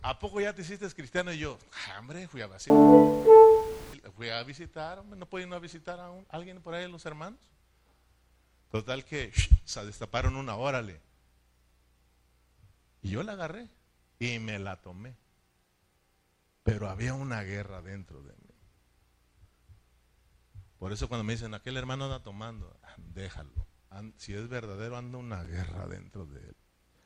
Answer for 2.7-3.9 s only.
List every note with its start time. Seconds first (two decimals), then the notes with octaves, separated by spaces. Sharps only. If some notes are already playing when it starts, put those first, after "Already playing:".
Already playing: D3 A3 D4
2.87 B4
3.26 A4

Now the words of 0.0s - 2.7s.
¿A poco ya te hiciste cristiano? Y yo, ah, hombre, fui a,